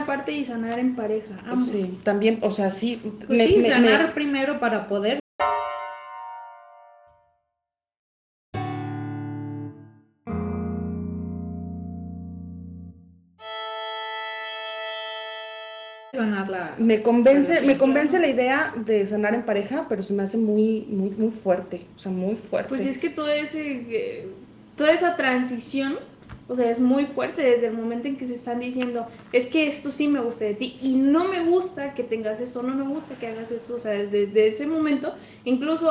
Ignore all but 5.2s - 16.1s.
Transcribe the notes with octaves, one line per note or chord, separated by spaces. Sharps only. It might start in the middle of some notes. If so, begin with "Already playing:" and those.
D5 F5 F#5 A#5 C6 E6
A2 D3 F#4
F2 G#3 A#3
A4 E5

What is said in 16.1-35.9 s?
sanar la... Me convence, me convence la idea de sanar en pareja, pero se me hace muy, muy, muy fuerte, o sea, muy fuerte. Pues es que todo ese, eh, toda esa transición O sea, es muy fuerte desde el momento en que se están diciendo, es que esto sí me gusta de ti y no me gusta que tengas esto, no me gusta que hagas esto. O sea, desde, ese momento, incluso